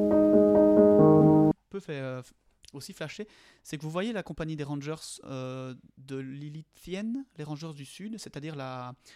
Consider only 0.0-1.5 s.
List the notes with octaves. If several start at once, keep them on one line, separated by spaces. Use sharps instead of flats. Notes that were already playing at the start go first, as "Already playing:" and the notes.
Already playing: G#3 D#4
D#4
G#3
D#4
G#3
D#3
D#3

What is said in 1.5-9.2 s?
peu fait aussi flasher, c'est que vous voyez la compagnie des Rangers euh, de Lilithienne, les Rangers du Sud, c'est-à-dire la,